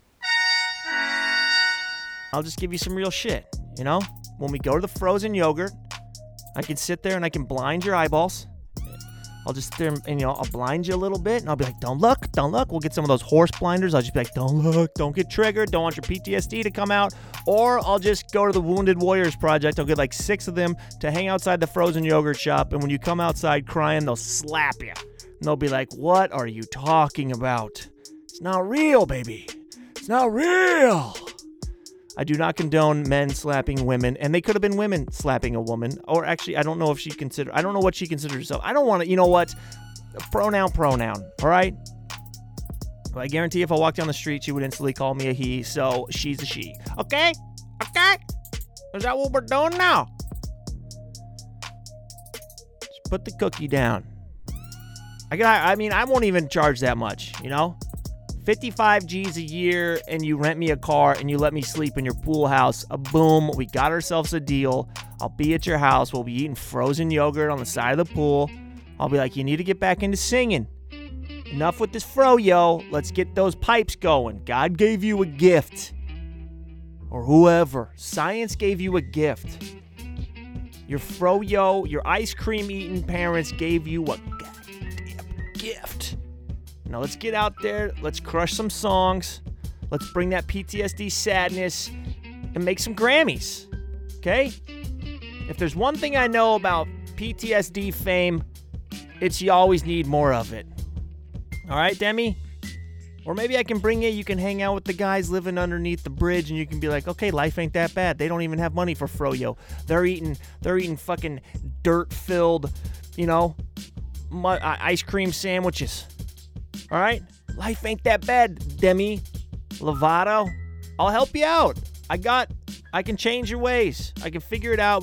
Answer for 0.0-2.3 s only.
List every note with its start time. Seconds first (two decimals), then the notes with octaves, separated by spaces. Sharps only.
0.23 F#5 A#5
0.87 A#3 C#4 E4 F#5 A#5